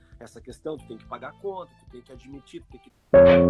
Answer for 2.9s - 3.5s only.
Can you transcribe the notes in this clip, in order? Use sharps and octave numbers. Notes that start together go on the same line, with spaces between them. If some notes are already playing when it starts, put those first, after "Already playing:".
F2 C#5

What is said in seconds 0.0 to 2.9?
essa questão, tu tem que pagar a conta, tu tem que admitir, tu tem que